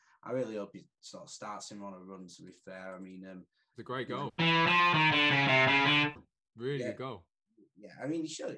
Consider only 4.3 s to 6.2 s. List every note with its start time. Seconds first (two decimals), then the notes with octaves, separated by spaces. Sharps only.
4.39 E3
4.67 F3
4.94 D#3
5.12 D3
5.31 C#3
5.48 C3
5.67 C#3
5.85 D3